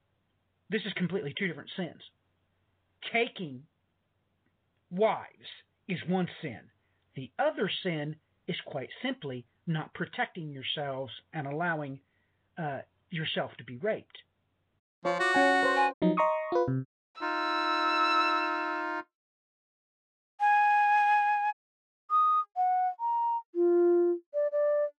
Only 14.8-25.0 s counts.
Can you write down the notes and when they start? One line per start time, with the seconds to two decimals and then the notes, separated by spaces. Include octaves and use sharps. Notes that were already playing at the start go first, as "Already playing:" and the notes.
15.05 F3 F4 C#5
15.20 F#4 D6
15.34 C#4 F#5 G#5
15.63 B4 C5
15.76 G#5
16.02 F3 F#3 D#4
16.17 D#5 A#5 C6 C#6 D#6
16.52 F4 B4
16.68 C3
17.21 D#4 F4 E6
20.40 G#5
22.11 D#6
22.56 F#5
23.00 A#5
23.55 F4
24.34 D5
24.52 D5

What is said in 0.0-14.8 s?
this is completely two different sins. Taking wives is one sin. The other sin is quite simply not protecting yourselves and allowing uh, yourself to be raped.